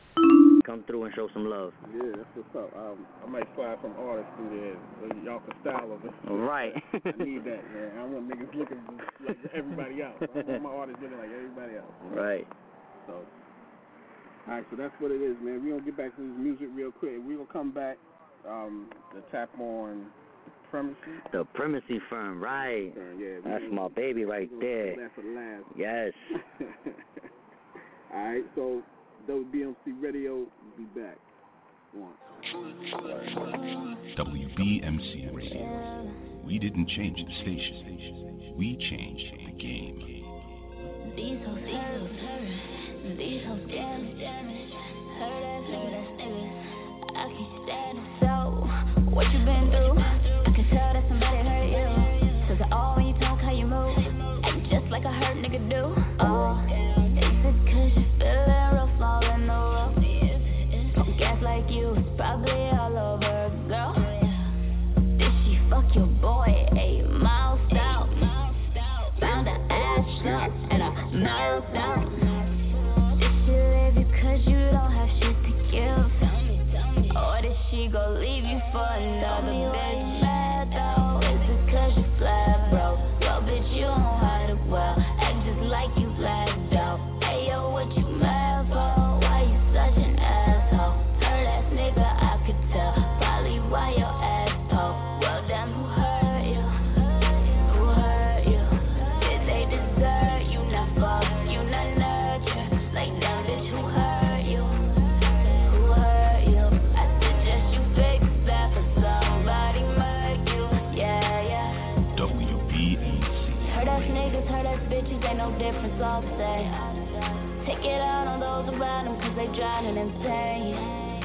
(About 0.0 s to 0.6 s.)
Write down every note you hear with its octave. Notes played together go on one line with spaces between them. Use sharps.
E4
C#4
D4